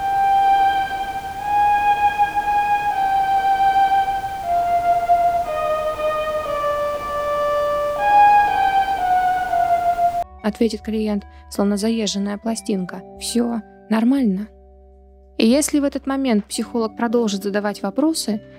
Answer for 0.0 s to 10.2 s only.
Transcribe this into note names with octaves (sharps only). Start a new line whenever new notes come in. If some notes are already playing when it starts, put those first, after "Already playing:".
Already playing: G5
G#5
G#5
G5
F5
D#5
D#5
D5
D5
G#5
G5
F#5
F5